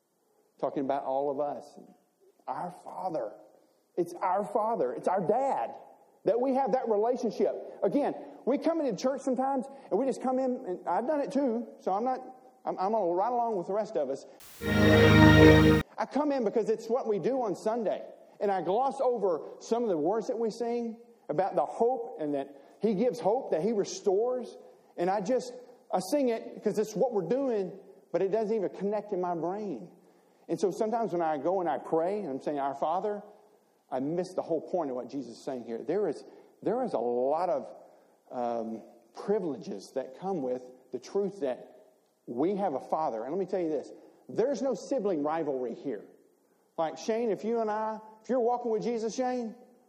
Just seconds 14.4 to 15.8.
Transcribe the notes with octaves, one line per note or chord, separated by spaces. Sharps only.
D#2 G#2 D#3 A#4 A#5